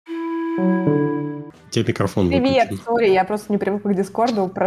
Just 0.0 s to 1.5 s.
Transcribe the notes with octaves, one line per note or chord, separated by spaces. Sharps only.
E4
F#3
D3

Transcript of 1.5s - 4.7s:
тебе микрофон Привет, сори, я просто не привык к Дискорду.